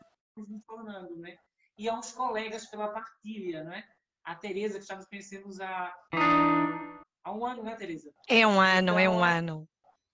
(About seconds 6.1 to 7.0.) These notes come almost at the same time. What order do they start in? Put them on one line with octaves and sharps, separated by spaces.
E3 D#4 D4